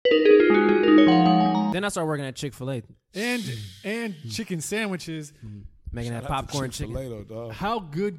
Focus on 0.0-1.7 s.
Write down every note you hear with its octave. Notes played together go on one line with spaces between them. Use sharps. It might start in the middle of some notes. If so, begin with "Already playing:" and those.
B4
D#4 A#4
G#4
D#4
F4
G#3 F#4
G#3 G#4
A#4
D#4
C#5
F3 F#5
F5
G#3 F#5
G#5
G#3
A#5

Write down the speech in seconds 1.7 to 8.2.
Then I started working at Chick Fil A, and and chicken sandwiches. making that Shout out to popcorn chicken. Chick-fil-A, though, dog. How good?